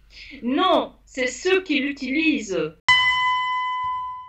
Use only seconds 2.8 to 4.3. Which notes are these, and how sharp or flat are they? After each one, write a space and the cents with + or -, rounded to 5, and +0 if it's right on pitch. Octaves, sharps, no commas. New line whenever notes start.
B5 +30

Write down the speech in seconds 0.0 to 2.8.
Non, c'est ceux qui l'utilisent.